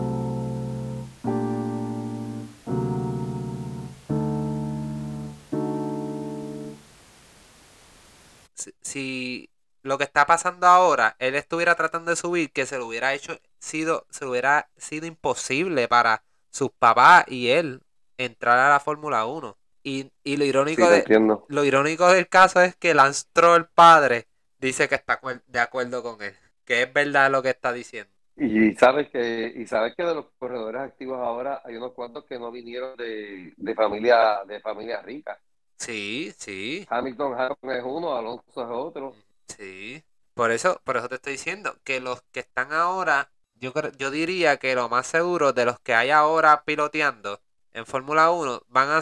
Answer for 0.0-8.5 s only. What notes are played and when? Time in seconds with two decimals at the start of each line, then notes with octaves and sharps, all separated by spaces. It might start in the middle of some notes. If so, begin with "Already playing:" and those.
Already playing: C2 C3 F#3 A3 C4
1.24 A#2 A3 D4 G4
2.67 D2 C3 F#3 A#3
4.09 D2 D3 A3 D#4
5.52 D3 A3 D#4 F#4